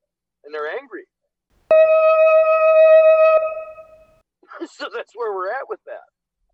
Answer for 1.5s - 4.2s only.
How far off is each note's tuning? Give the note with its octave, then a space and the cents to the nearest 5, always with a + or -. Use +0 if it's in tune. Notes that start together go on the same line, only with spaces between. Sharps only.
D#5 +35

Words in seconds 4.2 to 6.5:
so that's where we're at with that.